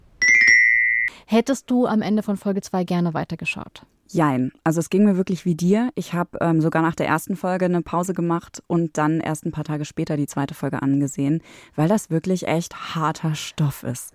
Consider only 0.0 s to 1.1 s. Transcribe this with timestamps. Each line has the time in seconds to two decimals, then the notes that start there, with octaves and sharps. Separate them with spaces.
0.22 B6
0.28 C7
0.35 D7
0.41 A#6
0.48 B6